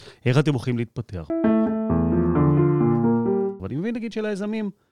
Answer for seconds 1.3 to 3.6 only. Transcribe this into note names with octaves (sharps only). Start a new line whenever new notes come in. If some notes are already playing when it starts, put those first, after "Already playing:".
Already playing: E4
A3
A3
E2
F3
D3
F4
A#2
A#3
G3